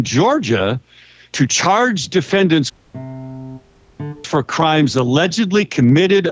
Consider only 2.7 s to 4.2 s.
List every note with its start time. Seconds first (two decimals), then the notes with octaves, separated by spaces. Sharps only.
2.94 C3
4.00 D3